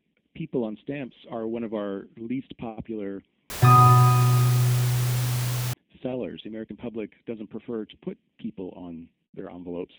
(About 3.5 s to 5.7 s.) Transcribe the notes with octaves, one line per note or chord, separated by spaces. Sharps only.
B2 D#6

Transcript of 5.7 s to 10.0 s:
sellers. The American public doesn't prefer to put people on their envelopes.